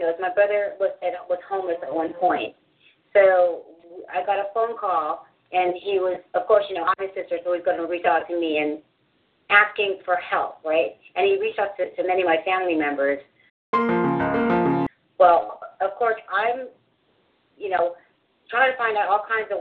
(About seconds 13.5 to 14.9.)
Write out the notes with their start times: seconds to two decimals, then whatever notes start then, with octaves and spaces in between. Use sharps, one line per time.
13.73 A#3 C6
13.89 F3
14.04 C#3
14.20 C#2
14.34 A#3
14.50 F3
14.65 C#3